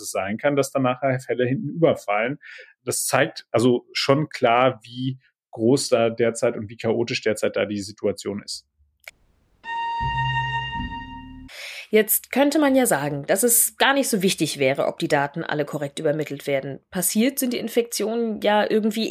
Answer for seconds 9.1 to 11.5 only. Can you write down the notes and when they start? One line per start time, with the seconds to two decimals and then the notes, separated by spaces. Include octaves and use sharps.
9.66 A#5
10.00 A#1 C3
10.75 D#1 C4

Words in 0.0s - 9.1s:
sein kann, dass dann nachher Fälle hinten überfallen. Das zeigt also schon klar, wie groß da derzeit und wie chaotisch derzeit da die Situation ist.